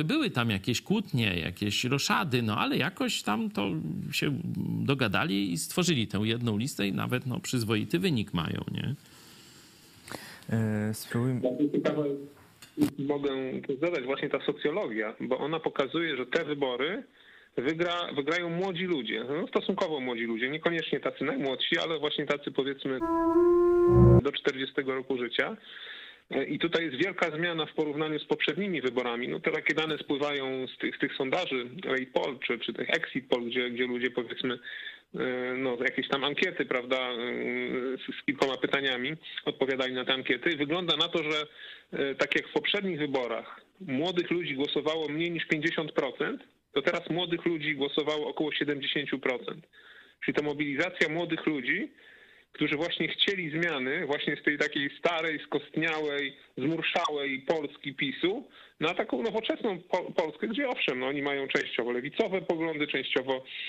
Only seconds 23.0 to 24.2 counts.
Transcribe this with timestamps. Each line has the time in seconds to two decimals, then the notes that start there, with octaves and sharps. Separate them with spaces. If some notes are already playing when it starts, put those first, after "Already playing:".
Already playing: E4
23.29 E4
23.34 F4
23.89 C#2 B2 F#3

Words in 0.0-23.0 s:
Były tam jakieś kłótnie, jakieś roszady, no ale jakoś tam to się dogadali i stworzyli tę jedną listę i nawet no, przyzwoity wynik mają, nie? E, spróbujmy. Mogę zadać właśnie ta socjologia, bo ona pokazuje, że te wybory wygra, wygrają młodzi ludzie, no, stosunkowo młodzi ludzie, niekoniecznie tacy najmłodsi, ale właśnie tacy powiedzmy